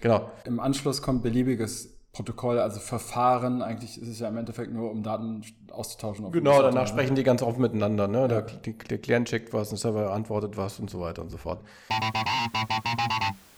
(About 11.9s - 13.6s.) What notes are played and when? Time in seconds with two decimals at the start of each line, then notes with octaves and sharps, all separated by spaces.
11.91 A2
12.02 A2
12.15 A2
12.26 F#2
12.33 C3
12.39 A#2
12.55 A2
12.70 A2
12.86 A#2
12.98 A#2
13.10 A2
13.21 G2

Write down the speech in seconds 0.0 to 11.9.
Genau. Im Anschluss kommt beliebiges Protokoll, also Verfahren. Eigentlich ist es ja im Endeffekt nur, um Daten auszutauschen. Genau, danach sprechen die ganz offen miteinander. Ne? Ja. Der, der Client checkt was, ein Server antwortet was und so weiter und so fort.